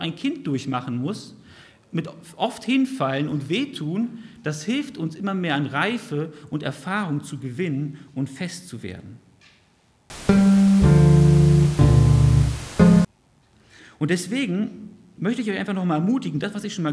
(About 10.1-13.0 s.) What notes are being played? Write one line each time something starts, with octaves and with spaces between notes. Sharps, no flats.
G3
D2 D3 F3
C#2 A#2 D3
D1 D2 F3 G#3